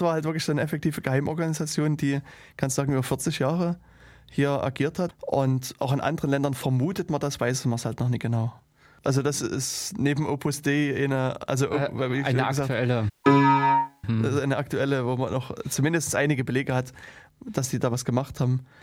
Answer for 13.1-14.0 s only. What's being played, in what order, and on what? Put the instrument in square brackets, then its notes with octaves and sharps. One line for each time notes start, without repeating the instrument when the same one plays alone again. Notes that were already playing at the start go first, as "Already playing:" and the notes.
[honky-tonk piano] C#3 [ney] B5
[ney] A#5
A#5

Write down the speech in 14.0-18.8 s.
Hm. eine aktuelle, wo man noch zumindest einige Belege hat, dass die da was gemacht haben.